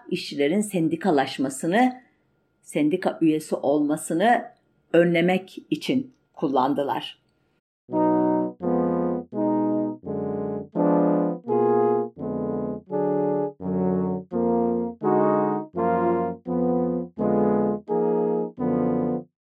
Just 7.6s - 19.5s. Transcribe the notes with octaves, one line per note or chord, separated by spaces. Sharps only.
B2 F#3 B3 D#4
F2 F3 G#3 B3
B2 G#3 D#4
F#2 D3 G#3
F3 G#3 B3 D4
B2 A#3 F4 G#4
F2 D3 G#3 B3
D3 F#3 D4 G#4
F#2 D3 F#3
F2 F3 A#3
D3 G#3 D#4 F#4
F#2 F3 A#3 F4
F2 F3 B3
F2 D3 G#3 B3 F4
F3 A#3 D#4 G#4
F#2 D3 F3 B3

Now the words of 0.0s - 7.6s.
işçilerin sendikalaşmasını, sendika üyesi olmasını önlemek için kullandılar.